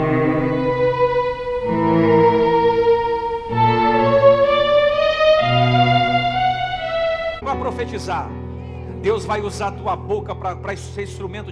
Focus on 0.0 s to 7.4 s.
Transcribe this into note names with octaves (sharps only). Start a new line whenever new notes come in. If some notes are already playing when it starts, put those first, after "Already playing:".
Already playing: C3 D#3
B4
A2 E3 A#4
A#2 A4
C#5
D5
D#5
B2 F5
F#5
E5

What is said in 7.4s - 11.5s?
para profetizar. Deus vai usar a tua boca para ser instrumento